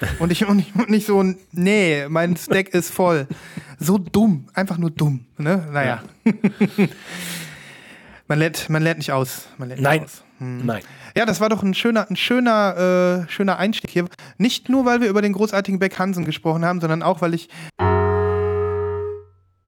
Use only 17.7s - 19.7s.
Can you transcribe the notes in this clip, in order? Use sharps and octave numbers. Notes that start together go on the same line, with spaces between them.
F#2 G#4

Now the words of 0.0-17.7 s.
und ich und ich und nicht so nee, mein Stack ist voll. So dumm, einfach nur dumm, ne? Naja. man lernt man lernt nicht aus, man lernt Nein. nicht aus. Nein. Ja, das war doch ein schöner, ein schöner, äh, schöner Einstieg hier. Nicht nur, weil wir über den großartigen Beck Hansen gesprochen haben, sondern auch, weil ich